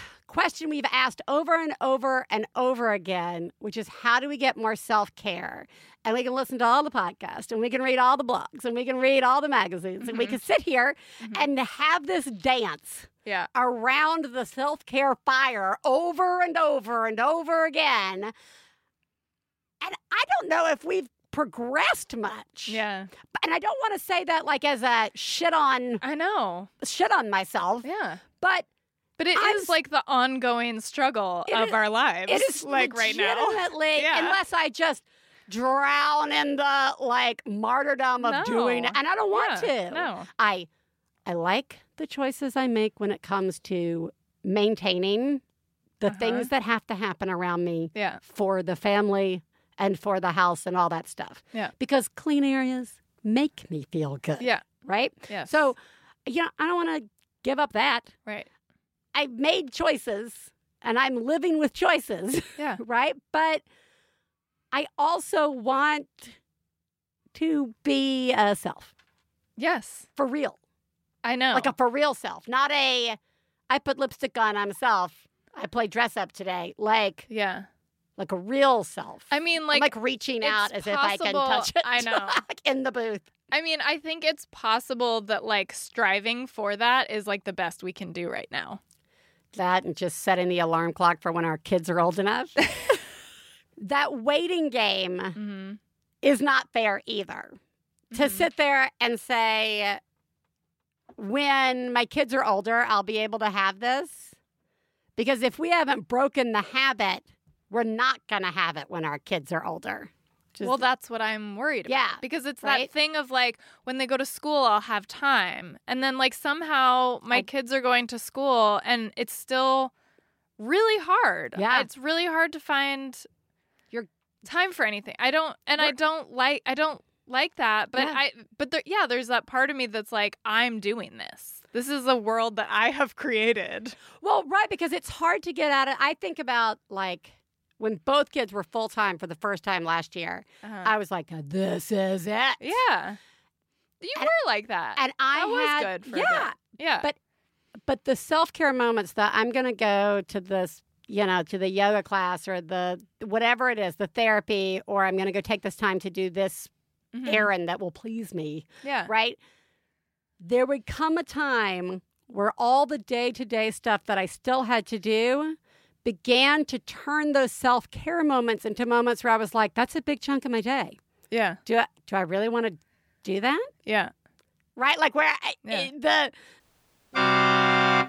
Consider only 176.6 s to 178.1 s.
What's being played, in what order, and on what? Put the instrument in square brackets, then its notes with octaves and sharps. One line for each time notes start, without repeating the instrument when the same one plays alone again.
[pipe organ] C3 G3 F#4 C5 F5 D6